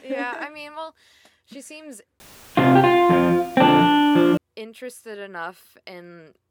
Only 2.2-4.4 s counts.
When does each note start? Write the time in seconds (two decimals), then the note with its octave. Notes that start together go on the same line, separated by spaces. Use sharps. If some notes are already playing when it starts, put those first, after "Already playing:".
2.57 F2 C3 F3 F4
2.75 G4
2.84 F4
3.09 F2 D3 F3
3.57 C4
3.60 F2 D3 F3 D4
4.15 F3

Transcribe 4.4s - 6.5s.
interested enough in